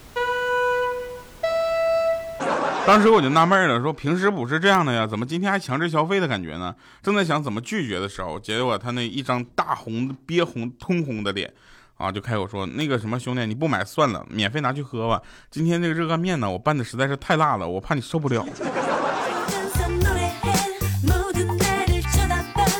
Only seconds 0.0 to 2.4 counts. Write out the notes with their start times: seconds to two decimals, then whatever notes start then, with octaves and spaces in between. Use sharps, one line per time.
0.16 B4
1.44 E5